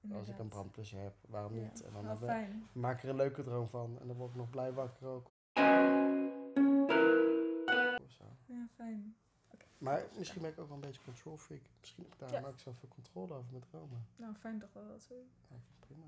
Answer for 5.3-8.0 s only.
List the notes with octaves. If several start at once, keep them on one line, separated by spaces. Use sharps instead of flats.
C#4 F#4 B4 C5 D#5 G#5
C#4
E4 A#4 B4
B4 F#5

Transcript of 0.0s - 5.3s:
als ik een brandplusje heb, waarom Ja. niet? En dan hebben- fijn. maak ik er een leuke droom van en dan word ik nog blij wakker ook